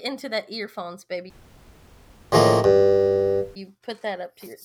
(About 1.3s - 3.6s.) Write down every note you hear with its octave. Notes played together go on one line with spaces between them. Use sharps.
A2 C#3 F3 A#3 D#5
G2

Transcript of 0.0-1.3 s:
into the earphones, baby.